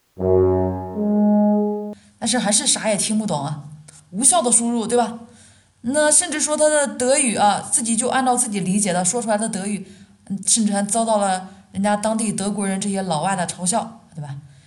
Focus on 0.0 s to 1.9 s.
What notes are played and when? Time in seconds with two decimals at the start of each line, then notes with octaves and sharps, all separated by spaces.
0.19 F#2
0.96 G#3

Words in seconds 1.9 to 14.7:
但是还是啥也听不懂啊。无效的输入，对吧？那甚至说他的德语啊，自己就按照自己理解的说出来的德语，甚至还遭到了人家当地德国人这些老外的嘲笑，对吧？